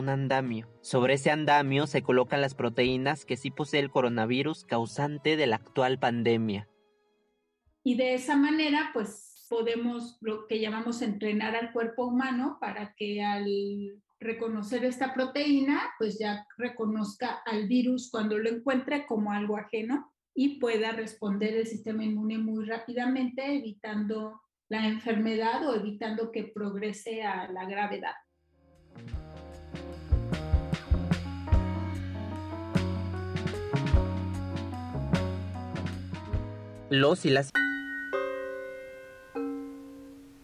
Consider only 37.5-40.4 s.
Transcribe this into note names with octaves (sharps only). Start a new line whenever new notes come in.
C#4 F#6 A#6 B6
G4 C5 C#5 D#6
C#4 A#4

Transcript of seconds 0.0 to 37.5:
un andamio. Sobre ese andamio se colocan las proteínas que sí posee el coronavirus causante de la actual pandemia. Y de esa manera, pues podemos lo que llamamos entrenar al cuerpo humano para que al reconocer esta proteína, pues ya reconozca al virus cuando lo encuentre como algo ajeno y pueda responder el sistema inmune muy rápidamente, evitando la enfermedad o evitando que progrese a la gravedad. Los y las